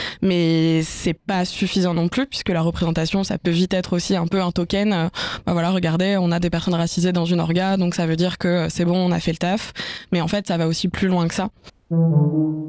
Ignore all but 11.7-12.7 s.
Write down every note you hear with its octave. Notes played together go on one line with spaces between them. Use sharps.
E3
D3
D#3